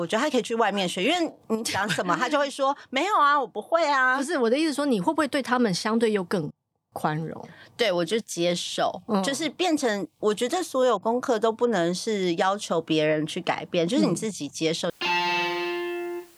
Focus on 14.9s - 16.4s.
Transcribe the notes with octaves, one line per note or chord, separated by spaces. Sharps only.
F4 A5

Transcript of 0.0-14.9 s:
我觉得他可以去外面学，因为你讲什么，他就会说没有啊，我不会啊。不是我的意思，说你会不会对他们相对又更？宽容，对，我就接受，嗯、就是变成我觉得所有功课都不能是要求别人去改变，就是你自己接受。